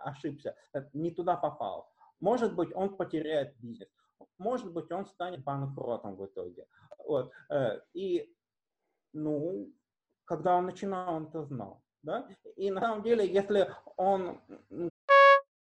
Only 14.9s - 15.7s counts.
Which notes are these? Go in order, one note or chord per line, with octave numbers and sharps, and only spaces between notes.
C#5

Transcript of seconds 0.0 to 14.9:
ошибся, не туда попал. Может быть, он потеряет бизнес. Может быть, он станет банкротом в итоге. Вот. Э, и, ну, когда он начинал, он это знал. Да? И на самом деле, если он ну,